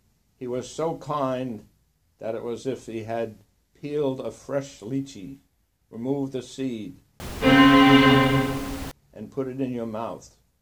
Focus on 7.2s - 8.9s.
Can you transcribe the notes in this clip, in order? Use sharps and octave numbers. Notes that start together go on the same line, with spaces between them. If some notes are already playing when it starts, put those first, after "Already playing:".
C#3 C4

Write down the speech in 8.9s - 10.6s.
and put it in your mouth.